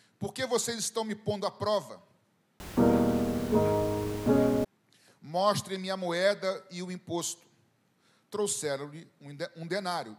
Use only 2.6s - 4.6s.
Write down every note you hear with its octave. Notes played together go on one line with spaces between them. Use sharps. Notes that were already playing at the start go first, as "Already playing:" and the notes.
E2 B2 G3 A#3
G#2 D#3 G#3
B2 G#3 C#4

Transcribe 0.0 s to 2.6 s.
por que vocês estão me pondo à prova?